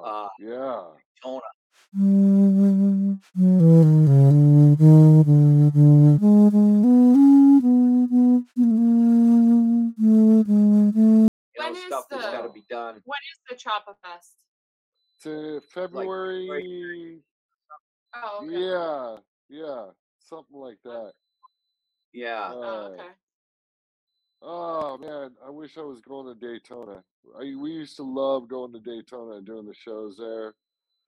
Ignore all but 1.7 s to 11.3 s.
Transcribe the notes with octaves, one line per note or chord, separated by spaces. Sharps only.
G3
F#3
E3
D#3
C#3
D3
D#3
D3
D3
G#3
G#3
B3
C#4
B3
B3
B3
A#3
A3
A#3
A3
G#3
A3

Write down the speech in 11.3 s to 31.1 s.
you When know, is stuff that's got to the- be done. when is the Chopper Fest? To February. Oh, okay. Yeah. Yeah. Something like that. Yeah, Oh, Uh, okay. Oh man, I wish I was going to Daytona. I, we used to love going to Daytona and doing the shows there.